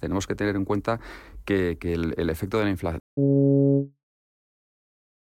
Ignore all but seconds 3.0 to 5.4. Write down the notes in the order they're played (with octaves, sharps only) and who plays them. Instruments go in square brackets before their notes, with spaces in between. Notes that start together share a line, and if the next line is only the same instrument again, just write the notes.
[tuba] C#3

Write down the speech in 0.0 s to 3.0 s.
tenemos que tener en cuenta que, el, efecto, de la,